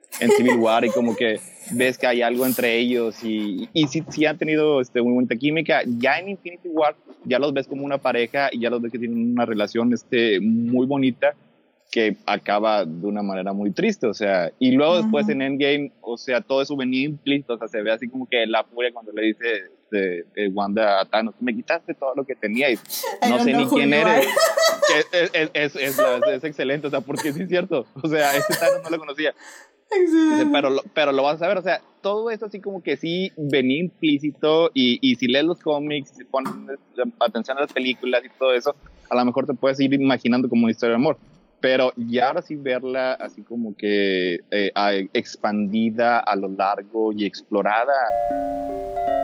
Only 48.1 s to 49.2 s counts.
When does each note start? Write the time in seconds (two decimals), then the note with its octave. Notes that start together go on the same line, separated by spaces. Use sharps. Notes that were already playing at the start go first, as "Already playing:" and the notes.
Already playing: D5 F5
48.30 C#4
48.69 G4
48.96 F5
49.07 C#4 C#5 E5